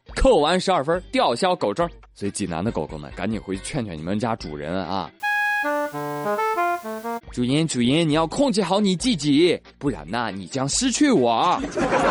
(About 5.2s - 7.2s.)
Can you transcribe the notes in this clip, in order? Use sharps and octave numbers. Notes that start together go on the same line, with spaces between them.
G#5
D4
D3
G#3
A4
F4
A3
A#3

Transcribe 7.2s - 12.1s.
主人，主人，你要控制好你自己，不然呢，你将失去我。